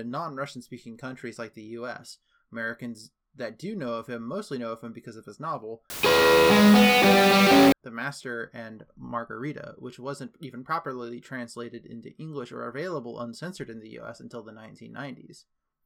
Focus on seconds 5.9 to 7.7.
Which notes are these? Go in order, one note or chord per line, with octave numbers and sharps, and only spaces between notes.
G#4 B4
G#3
B3
G3 G4
G3
C#4 G4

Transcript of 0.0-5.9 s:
in non Russian speaking countries like the US. Americans that do know of him mostly know of him because of his novel,